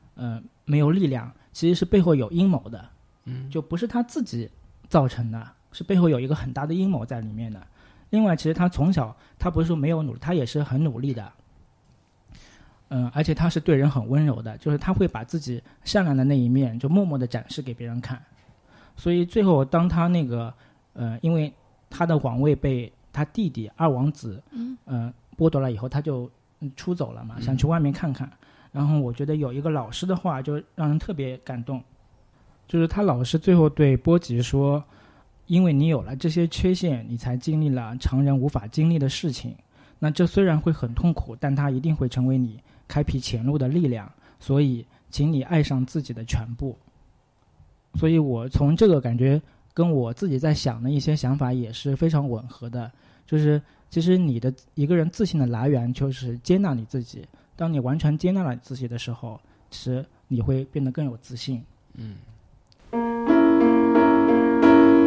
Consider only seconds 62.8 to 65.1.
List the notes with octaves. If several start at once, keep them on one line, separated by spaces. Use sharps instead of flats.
A#3
C#4 E4 A#4
A#3
C#4 E4 A#4
A#3
C#4 E4 A#4